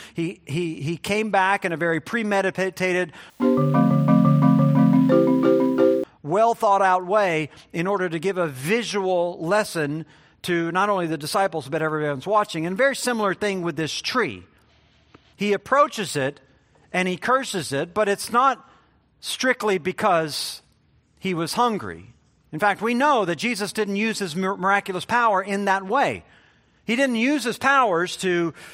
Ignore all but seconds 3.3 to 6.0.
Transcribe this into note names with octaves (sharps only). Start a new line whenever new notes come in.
B3 D4 G4 C5
D3
F3 A3 C4
D3
F3 A3 C4
D3
F3 A3 C4
D3
F3 A3 C4
C4
E4 G4 C5
C4
E4 G4 C5
C4
E4 G4 C5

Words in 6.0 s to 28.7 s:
well thought out way in order to give a visual lesson to not only the disciples, but everyone's watching. And very similar thing with this tree. He approaches it and he curses it, but it's not strictly because he was hungry. In fact, we know that Jesus didn't use his miraculous power in that way. He didn't use his powers to,